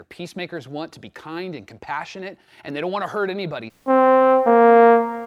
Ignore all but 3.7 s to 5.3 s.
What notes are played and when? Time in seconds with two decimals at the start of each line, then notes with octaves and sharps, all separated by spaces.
3.88 C4
4.47 A#3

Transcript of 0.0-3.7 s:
Peacemakers want to be kind and compassionate, and they don't want to hurt anybody.